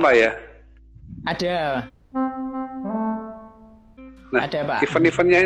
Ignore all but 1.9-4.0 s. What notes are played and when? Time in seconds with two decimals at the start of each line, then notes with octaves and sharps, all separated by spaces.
2.14 C4
2.53 C4
2.84 G3
2.90 A3